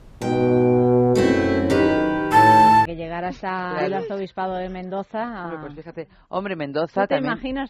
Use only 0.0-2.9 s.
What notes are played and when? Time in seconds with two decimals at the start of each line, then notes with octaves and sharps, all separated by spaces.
0.21 G#2 B2 G5
1.15 F#2 A3 C4 E4
1.70 D#3 G4 B4
2.32 A2 A5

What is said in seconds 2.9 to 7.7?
que llegara hasta el arzobispado de Mendoza. a- Hombre, pues fíjate, hombre, Mendoza ¿Tú te también. imaginas